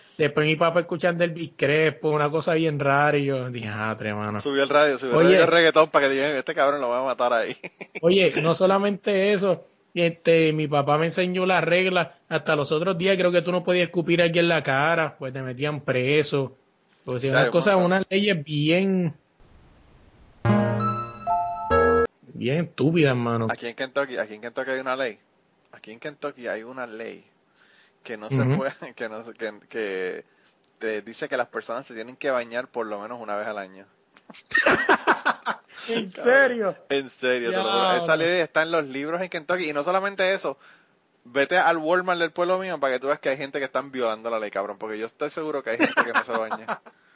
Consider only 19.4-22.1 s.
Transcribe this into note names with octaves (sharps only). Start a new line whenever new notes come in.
A#2 G#3
E6
F5 A5
E2 A#4 C#5 E6 G#6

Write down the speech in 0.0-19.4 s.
Después mi papá escuchando el Big Crespo, una cosa bien rara. Y yo, diatre, mano. subió el radio, subió Oye. el radio reggaetón para que digan, este cabrón lo va a matar ahí. Oye, no solamente eso, este, mi papá me enseñó las reglas, hasta los otros días creo que tú no podías escupir a alguien en la cara, pues te metían preso. Sea, Sí, unas cosas, unas leyes bien,